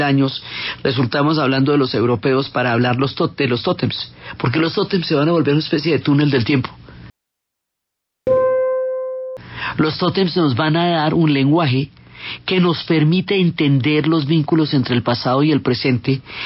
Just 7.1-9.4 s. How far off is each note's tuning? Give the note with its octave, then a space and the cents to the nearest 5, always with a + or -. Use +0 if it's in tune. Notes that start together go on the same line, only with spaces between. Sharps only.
C5 -20